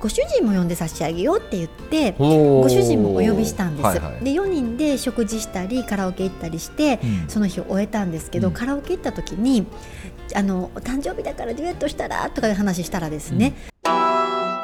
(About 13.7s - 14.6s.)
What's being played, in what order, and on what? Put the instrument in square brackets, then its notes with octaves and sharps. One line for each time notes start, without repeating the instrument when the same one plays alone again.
[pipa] E3 [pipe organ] F#3 B3 G4 [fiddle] E5